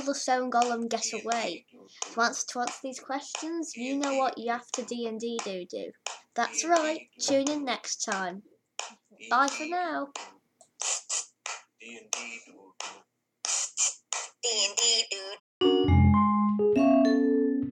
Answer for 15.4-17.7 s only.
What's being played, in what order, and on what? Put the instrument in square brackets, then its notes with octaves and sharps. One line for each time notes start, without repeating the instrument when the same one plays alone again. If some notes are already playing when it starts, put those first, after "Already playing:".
[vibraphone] C#4 D4 [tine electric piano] F#4 A#4
[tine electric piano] F2 C3 [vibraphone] G#3
[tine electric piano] C6
G#4
[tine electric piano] B3 C#4 [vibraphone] E5 F5 C#6
[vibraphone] A4